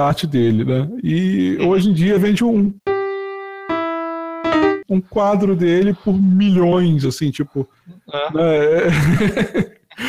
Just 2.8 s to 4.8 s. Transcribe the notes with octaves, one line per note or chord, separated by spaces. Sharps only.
G4
E4
E4
D#4
G4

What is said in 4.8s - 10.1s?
um quadro dele por milhões, assim, tipo. É. Né?